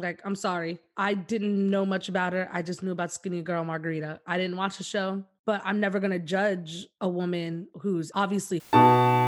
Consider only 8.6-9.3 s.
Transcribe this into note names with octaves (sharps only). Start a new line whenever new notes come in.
B2 A5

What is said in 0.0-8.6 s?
Like, I'm sorry. I didn't know much about her. I just knew about Skinny Girl Margarita. I didn't watch the show, but I'm never going to judge a woman who's obviously